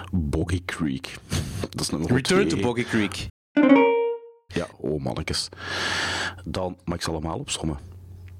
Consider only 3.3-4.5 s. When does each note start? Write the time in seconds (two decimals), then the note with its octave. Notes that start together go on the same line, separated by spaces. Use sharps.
3.57 D4
3.63 C4
3.69 C#4
3.76 A#4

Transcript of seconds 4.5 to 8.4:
Ja, oh mannetjes. Dan, maar ik zal allemaal opsommen.